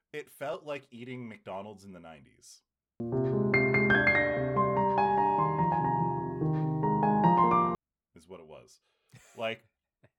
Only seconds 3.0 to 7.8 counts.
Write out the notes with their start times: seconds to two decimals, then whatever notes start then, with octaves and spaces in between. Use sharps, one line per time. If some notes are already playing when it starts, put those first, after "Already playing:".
Already playing: A#2
3.12 C3
3.33 G#3
3.53 C3 C7
3.74 G#3 C7
3.90 G6
3.94 D4 G#6
4.07 C7
4.15 D4 A#6
4.36 C3
4.56 G3 C6
4.77 G3 A#5
4.97 G3 G#5
5.18 D4 A#5
5.38 D#3 C6
5.59 F3 A#5
5.72 G#5
5.79 C3
5.85 A#5
6.00 F3
6.20 C3
6.41 D#3
6.62 C3
6.83 G#3 A#5
7.02 G#3 G#5
7.24 F3 A#5
7.38 C6
7.44 A#3
7.51 D6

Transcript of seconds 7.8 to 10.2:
is what it was. Like,